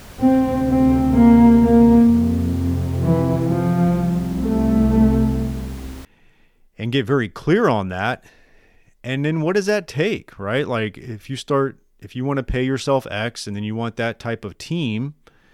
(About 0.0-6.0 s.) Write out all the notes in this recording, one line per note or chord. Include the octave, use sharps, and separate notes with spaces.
D2 C3 C4
C4
A#3
A#3
F2 C3
E3
F3
C2 C3
A3